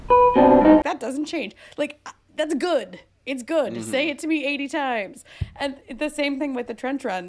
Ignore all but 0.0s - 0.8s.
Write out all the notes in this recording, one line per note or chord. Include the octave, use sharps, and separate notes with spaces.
B4
B2 C4 D4
G2 D#4